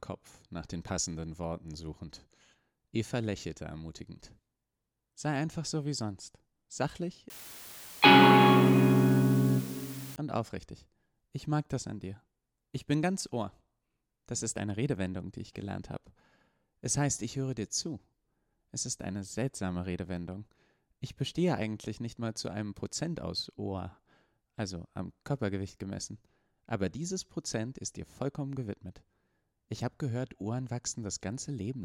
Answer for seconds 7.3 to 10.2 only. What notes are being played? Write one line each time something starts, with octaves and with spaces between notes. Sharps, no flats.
C2 C3 C#4 F#4 G#4 G#5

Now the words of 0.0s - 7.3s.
Kopf, nach den passenden Worten suchend. Eva lächelte ermutigend. Sei einfach so wie sonst. Sachlich